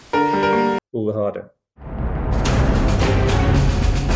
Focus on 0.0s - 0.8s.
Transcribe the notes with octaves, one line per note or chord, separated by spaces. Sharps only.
D3 A#4
G3
A#4
A#3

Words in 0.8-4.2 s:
all the harder.